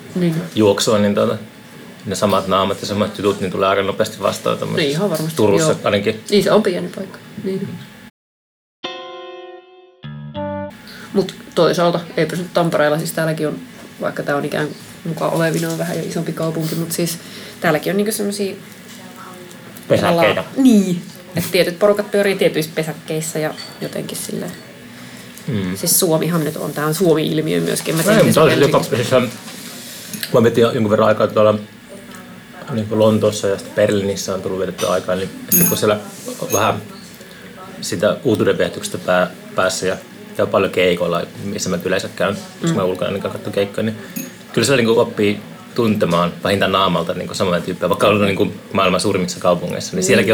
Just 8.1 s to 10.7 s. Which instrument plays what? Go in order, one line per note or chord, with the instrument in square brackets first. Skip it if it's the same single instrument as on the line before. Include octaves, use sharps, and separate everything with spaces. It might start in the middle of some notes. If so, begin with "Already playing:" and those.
[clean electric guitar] F4 F#4 C5
D2
[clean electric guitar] G2 [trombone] D4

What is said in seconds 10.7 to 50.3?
Mutta toisaalta ei pysy Tampereella, siis täälläkin on, vaikka tämä on ikään kuin mukaan olevinaan vähän jo isompi kaupunki, mutta siis täälläkin on niinku semmoisia Pesäkkeitä. Niin. Että tietyt porukat pyörii tietyissä pesäkkeissä ja jotenkin silleen. Mm. Siis Suomihan nyt on, tämä on Suomi-ilmiö myöskin. Mä Ei, tein se sen oli joka, siis, kun mä vietin jonkun verran aikaa tuolla niin kuin Lontoossa ja sitten Berliinissä on tullut vedetty aikaa, niin sitten kun siellä vähän sitä uutuuden viehätyksestä pää, päässä ja käy paljon keikoilla, missä mä yleensä käyn, jos mä ulkona niin katson keikkoja, niin kyllä se niin oppii tuntemaan vähintään naamalta niin samoja tyyppejä, vaikka on niin kuin maailman suurimmissa kaupungeissa, niin sielläkin